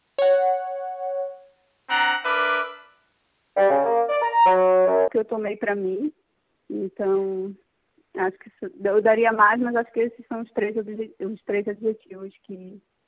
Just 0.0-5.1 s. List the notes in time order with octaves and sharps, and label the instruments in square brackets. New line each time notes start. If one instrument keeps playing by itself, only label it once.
[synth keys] C#5 F#5
[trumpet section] C4 D4 F#5 A#5
D4 A#4 B4 E5 D6
[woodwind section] G3
C#3
A#3
D5
A#5
F#3
F#2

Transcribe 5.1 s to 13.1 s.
que eu tomei para mim. Então, acho que eu daria mais, mas acho que esses são os três, os três adjetivos que,